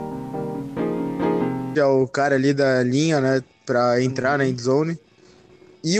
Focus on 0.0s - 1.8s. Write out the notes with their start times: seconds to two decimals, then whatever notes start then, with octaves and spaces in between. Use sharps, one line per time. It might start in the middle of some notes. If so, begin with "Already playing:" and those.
Already playing: D#3 G3 A#3
0.11 C3
0.33 D#3 G3 A#3
0.55 C#3
0.77 F3 A#3 D#4 G#4
0.98 C#3
1.19 F3 A#3 D#4 G#4
1.41 C3